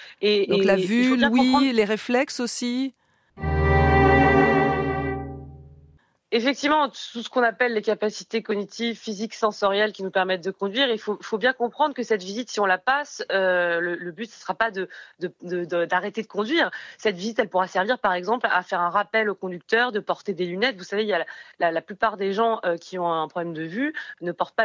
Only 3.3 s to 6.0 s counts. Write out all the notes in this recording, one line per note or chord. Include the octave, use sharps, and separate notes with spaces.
D#2 C#3 G4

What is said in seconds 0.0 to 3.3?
Et, Donc la vue, oui, les réflexes aussi?